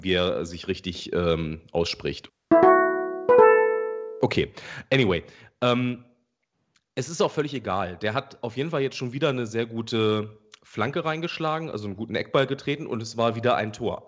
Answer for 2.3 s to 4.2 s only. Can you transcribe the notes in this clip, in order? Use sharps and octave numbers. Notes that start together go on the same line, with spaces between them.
E4
F#4
B4
A4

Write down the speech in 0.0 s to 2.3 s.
wie er sich richtig ähm, ausspricht.